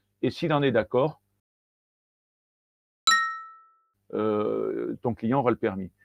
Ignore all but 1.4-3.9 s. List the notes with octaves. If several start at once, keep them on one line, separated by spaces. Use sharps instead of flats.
E6 A#6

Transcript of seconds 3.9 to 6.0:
euh, ton client aura le permis.